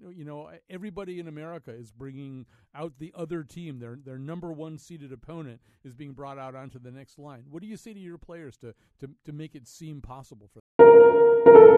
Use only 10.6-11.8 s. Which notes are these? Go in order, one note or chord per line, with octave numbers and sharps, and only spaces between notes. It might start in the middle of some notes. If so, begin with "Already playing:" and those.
A#4
A#4
A4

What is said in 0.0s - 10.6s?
You know, everybody in America is bringing out the other team. Their their number one seeded opponent is being brought out onto the next line. What do you say to your players to to, to make it seem possible for